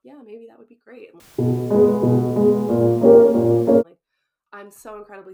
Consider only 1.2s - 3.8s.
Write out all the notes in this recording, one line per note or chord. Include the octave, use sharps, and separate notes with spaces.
B2
G#3 B3
B2
G#3 B3
A#2
A#3 C#4 G4 A#4
A#2
A#3 C#4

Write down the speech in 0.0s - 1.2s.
Yeah, maybe that would be great. And